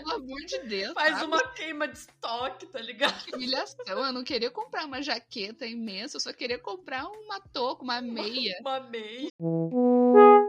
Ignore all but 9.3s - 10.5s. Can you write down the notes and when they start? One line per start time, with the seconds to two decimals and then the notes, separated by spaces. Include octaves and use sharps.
9.41 E3
9.73 B3
10.13 G#4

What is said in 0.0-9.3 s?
Pelo amor de Deus. Faz sabe? uma queima de estoque, tá ligado? Que humilhação. Eu não queria comprar uma jaqueta imensa, eu só queria comprar uma touca, uma meia, Uma um meia.